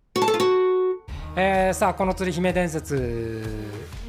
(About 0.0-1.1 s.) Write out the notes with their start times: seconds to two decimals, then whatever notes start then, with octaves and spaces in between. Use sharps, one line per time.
0.16 F#4
0.22 A5
0.28 A4
0.34 F4
0.40 F#4